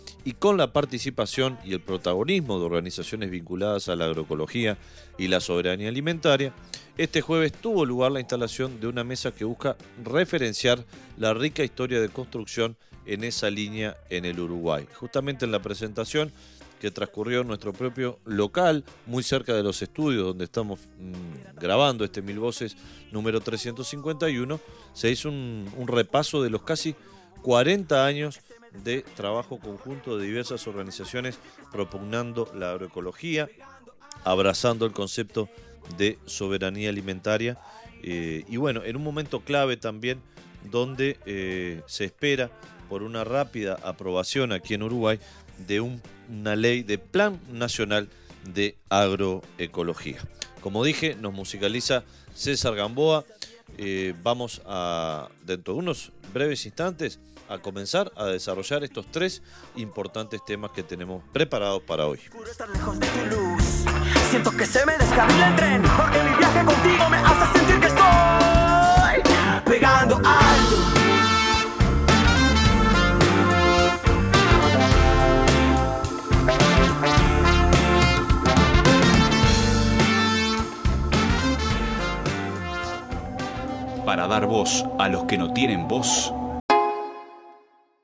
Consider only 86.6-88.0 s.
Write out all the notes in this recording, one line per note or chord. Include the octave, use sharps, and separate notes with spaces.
F4 G#4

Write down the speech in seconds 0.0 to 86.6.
y con la participación y el protagonismo de organizaciones vinculadas a la agroecología y la soberanía alimentaria, este jueves tuvo lugar la instalación de una mesa que busca referenciar la rica historia de construcción en esa línea en el Uruguay. Justamente en la presentación que transcurrió en nuestro propio local, muy cerca de los estudios donde estamos mm, grabando este Mil Voces número 351, se hizo un, un repaso de los casi 40 años de trabajo conjunto de diversas organizaciones propugnando la agroecología, abrazando el concepto de soberanía alimentaria eh, y bueno, en un momento clave también donde eh, se espera por una rápida aprobación aquí en Uruguay de una ley de Plan Nacional de Agroecología. Como dije, nos musicaliza César Gamboa. Eh, vamos a, dentro de unos breves instantes, a comenzar a desarrollar estos tres importantes temas que tenemos preparados para hoy. Para dar voz a los que no tienen voz,